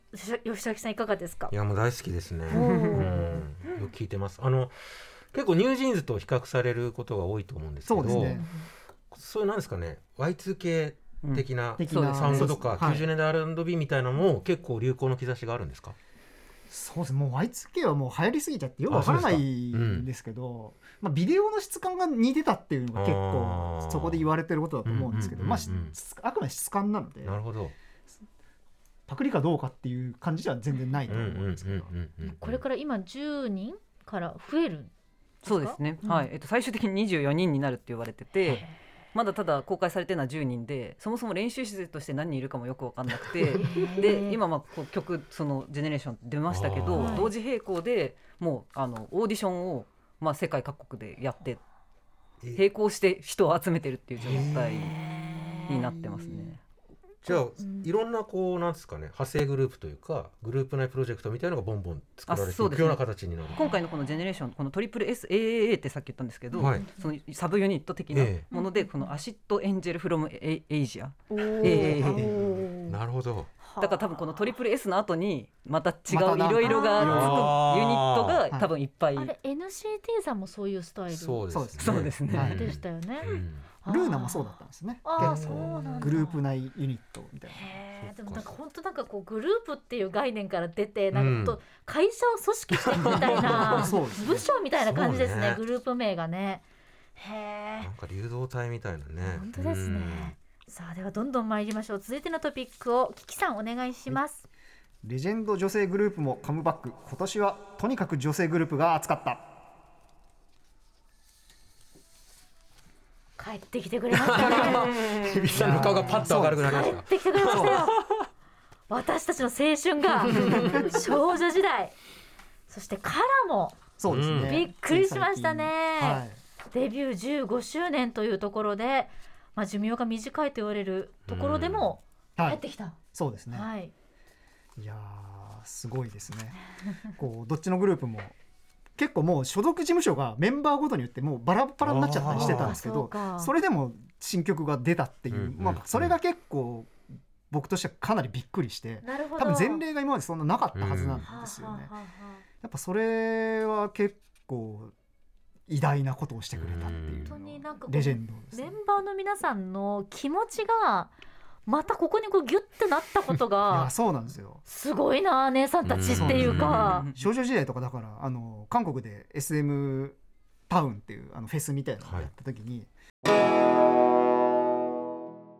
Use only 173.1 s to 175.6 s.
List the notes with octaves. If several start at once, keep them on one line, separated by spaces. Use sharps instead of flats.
B2 E3 G#3